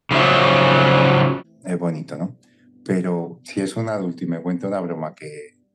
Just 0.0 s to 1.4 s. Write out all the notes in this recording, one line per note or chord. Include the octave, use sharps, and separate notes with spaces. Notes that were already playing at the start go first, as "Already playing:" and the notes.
C#3 F3 F#3 E5